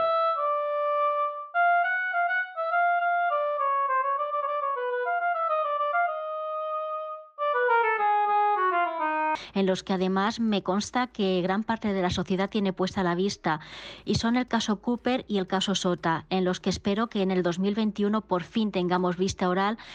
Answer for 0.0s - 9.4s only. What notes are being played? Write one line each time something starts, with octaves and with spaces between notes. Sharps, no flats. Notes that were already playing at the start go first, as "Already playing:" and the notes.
Already playing: E5
D5
F5
F#5
F5
F#5
E5
F5
F5
D5
C#5
C5
C#5
D5
D5
C#5
D5
C#5
B4
B4
F5
F5
E5
D#5
D5
D5
F5
D#5
D5
B4
A#4
A4
G#4
G#4
F#4
F4
E4
D#4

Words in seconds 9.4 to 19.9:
en los que además me consta que gran parte de la sociedad tiene puesta la vista, y son el caso Cooper y el caso Sota, en los que espero que en el 2021 por fin tengamos vista oral